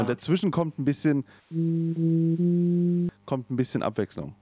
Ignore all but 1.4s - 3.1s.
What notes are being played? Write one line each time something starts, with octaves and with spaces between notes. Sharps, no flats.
E3
E3
F3